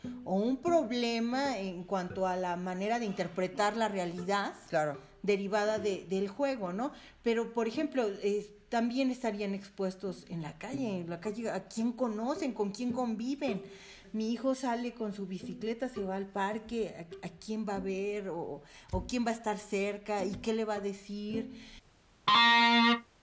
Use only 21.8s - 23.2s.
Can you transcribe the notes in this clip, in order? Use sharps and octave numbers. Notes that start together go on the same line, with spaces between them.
G#3
A#3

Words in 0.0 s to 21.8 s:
o un problema en cuanto a la manera de interpretar la realidad claro. derivada de, del juego, ¿no? Pero, por ejemplo, eh, también estarían expuestos en la calle, en la calle, a quién conocen, con quién conviven. Mi hijo sale con su bicicleta, se va al parque, a, quién va a ver o, quién va a estar cerca y qué le va a decir.